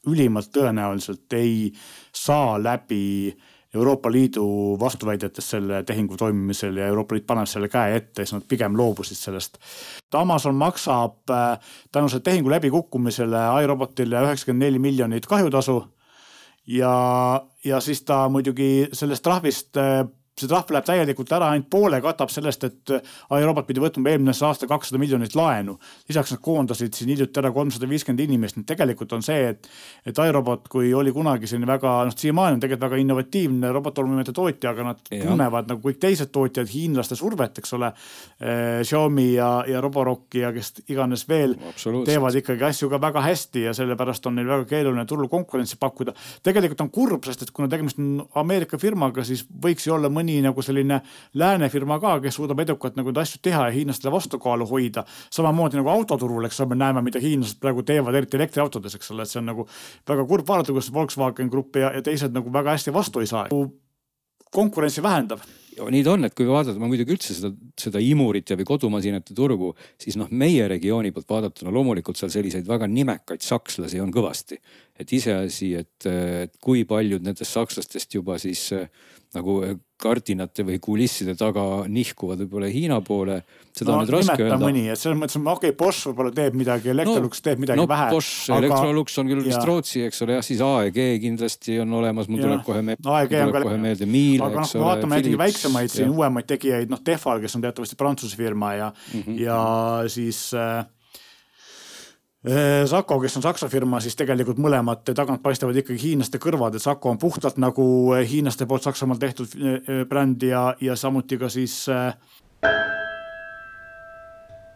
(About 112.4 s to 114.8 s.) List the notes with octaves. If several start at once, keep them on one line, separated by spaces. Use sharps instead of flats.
E5 G6 G#6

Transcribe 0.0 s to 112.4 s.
ülimalt tõenäoliselt ei saa läbi Euroopa Liidu vastuväidetest selle tehingu toimimisel ja Euroopa Liit paneb selle käe ette, siis nad pigem loobusid sellest. Amazon maksab äh, tänu selle tehingu läbikukkumisele iRobotile üheksakümmend neli miljonit kahjutasu. ja, ja siis ta muidugi sellest trahvist äh, see trahv läheb täielikult ära, ainult poole katab sellest, et iRobot pidi võtma eelmine aasta kakssada miljonit laenu. lisaks nad koondasid siin hiljuti ära kolmsada viiskümmend inimest, nii et tegelikult on see, et, et iRobot, kui oli kunagi selline väga noh, siiamaani on tegelikult väga innovatiivne robottolmuimede tootja, aga nad ja. tunnevad nagu kõik teised tootjad hiinlaste survet, eks ole eh,. Xiaomi ja, ja Roborock ja kes iganes veel teevad ikkagi asju ka väga hästi ja sellepärast on neil väga keeruline turul konkurentsi pakkuda. tegelikult on kurb, sest et kuna tegemist on Ameerika firmaga, siis võiks ju olla mõni mõni nagu selline lääne firma ka, kes suudab edukalt nagu neid asju teha ja hiinlastele vastukaalu hoida. samamoodi nagu autoturul, eks ole, me näeme, mida hiinlased praegu teevad, eriti elektriautodes, eks ole, et see on nagu väga kurb vaadata, kuidas Volkswagen Grupp ja, ja teised nagu väga hästi vastu ei saa. konkurentsi vähendab nii ta on, et kui vaadata, ma muidugi üldse seda, seda imurit ja, või kodumasinate turgu, siis noh, meie regiooni poolt vaadatuna loomulikult seal selliseid väga nimekaid sakslasi on kõvasti. Et iseasi, et, et kui paljud nendest sakslastest juba siis nagu kardinate või kulisside taga nihkuvad võib-olla Hiina poole. seda no, on nüüd raske öelda. mõni, et selles mõttes, okei okay,, Bosch võib-olla teeb midagi, Electrolux no, teeb midagi no, vähe. Bosch aga..., Electrolux on küll vist Rootsi, eks ole, jah, siis AEG kindlasti on olemas, mul tuleb kohe meelde. AEG on ka. kohe meelde Miele, aga noh, kui me vaatame näiteks väiksemaid siin uuemaid tegijaid, noh Tefal, kes on teatavasti Prantsuse firma ja mm, -hmm. ja siis äh, Sako, kes on Saksa firma, siis tegelikult mõlemad tagant paistavad ikkagi hiinlaste kõrvad, et Sako on puhtalt nagu hiinlaste poolt Saksamaal tehtud bränd ja, ja samuti ka siis